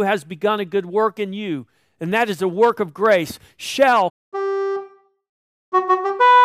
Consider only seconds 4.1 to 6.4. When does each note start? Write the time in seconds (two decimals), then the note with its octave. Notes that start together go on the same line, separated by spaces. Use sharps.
4.34 G4
5.73 F#4
5.89 F#4
6.04 G4
6.20 B4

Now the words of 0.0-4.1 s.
has begun a good work in you, and that is a work of grace, shall